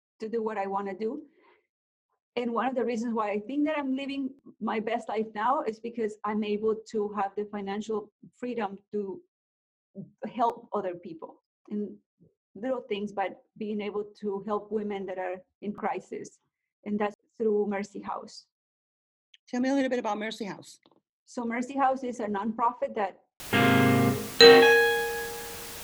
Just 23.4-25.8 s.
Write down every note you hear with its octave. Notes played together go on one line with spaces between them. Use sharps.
G#2 C3 A#3
C4 D#4 F#4 A#4
G#5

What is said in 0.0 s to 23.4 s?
to do what I want to do and one of the reasons why I think that I'm living my best life now is because I'm able to have the financial freedom to help other people in little things, but being able to help women that are in crisis. And that's through Mercy House. Tell me a little bit about Mercy House. So Mercy House is a nonprofit that